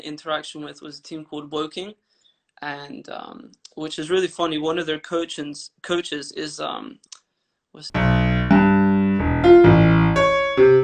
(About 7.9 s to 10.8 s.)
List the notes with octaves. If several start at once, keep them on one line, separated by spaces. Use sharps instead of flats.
B1
G2
E1
F4
A1
C#5
C3